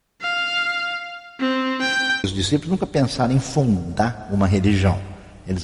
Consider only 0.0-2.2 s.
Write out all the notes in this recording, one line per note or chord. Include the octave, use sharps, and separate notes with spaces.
F5
C4
G5